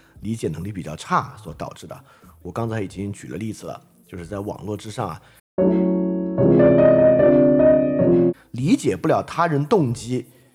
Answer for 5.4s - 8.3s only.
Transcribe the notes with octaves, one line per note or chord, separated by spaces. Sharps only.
F#3 A3 C#4 E4 C#5
C3 E3 G#3 C#4 F4 C#5
D5
D#5
D#5
D3 G3 C4 F4 D5
D#5
C3 F3 A3 C#4 F4 C#5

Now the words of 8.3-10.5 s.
理解不了他人动机。